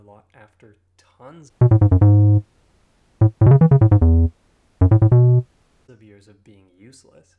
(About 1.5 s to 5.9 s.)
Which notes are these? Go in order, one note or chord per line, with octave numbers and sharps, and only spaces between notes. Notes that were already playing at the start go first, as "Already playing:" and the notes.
B2
A2
G#2
F#2
G#2
A2
A2
B2
C#3
E3
C#3
A2
G#2
E2
F#2
A2
A2
B2